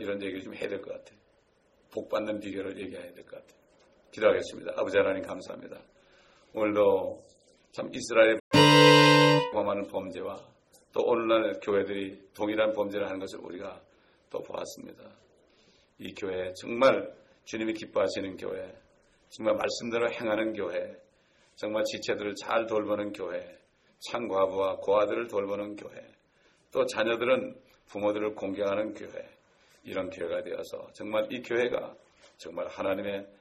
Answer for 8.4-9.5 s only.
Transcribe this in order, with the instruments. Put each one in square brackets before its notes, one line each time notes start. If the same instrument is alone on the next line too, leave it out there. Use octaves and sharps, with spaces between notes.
[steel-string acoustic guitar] D3 D4 [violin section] B4 [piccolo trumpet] C5 [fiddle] A#5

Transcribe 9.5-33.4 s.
범하는 범죄와 또 오늘날 교회들이 동일한 범죄를 하는 것을 우리가 또 보았습니다. 이 교회 정말 주님이 기뻐하시는 교회, 정말 말씀대로 행하는 교회, 정말 지체들을 잘 돌보는 교회, 창과부와 고아들을 돌보는 교회, 또 자녀들은 부모들을 공경하는 교회, 이런 교회가 되어서 정말 이 교회가 정말 하나님의